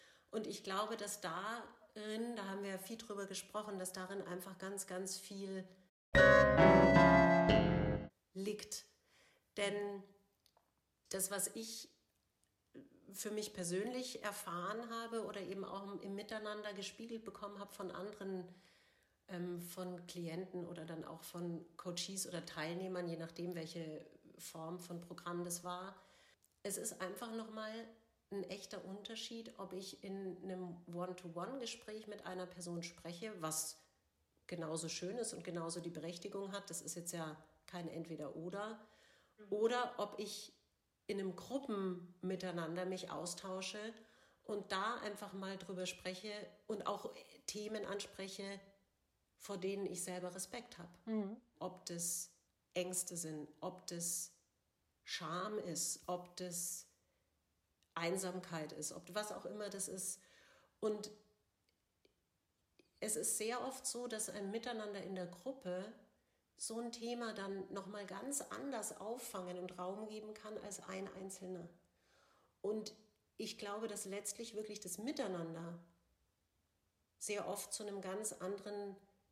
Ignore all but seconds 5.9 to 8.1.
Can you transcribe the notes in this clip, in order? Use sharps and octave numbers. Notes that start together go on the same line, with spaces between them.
C#2 C3 C5 C#5 D#5 F#6 A#6
E3 F#3 G3 C#4 E5
F3 B5
F1 D2 G#2